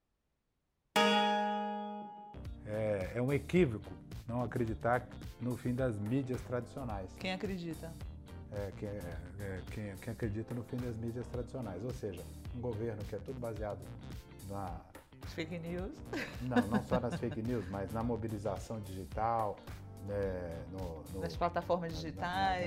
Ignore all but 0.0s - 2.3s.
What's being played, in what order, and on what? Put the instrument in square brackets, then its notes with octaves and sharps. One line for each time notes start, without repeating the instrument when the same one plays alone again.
[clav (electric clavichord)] G#3 A#4 [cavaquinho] G#4